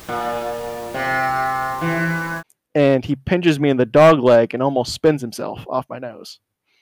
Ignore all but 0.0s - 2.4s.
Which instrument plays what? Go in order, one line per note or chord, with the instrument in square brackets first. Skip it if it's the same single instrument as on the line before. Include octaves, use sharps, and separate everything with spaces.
[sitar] A#2
C3
E3